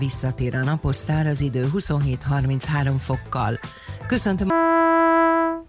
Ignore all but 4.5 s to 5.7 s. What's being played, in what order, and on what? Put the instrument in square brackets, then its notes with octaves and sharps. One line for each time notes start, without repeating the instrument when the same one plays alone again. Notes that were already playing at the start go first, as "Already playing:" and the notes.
Already playing: [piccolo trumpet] E4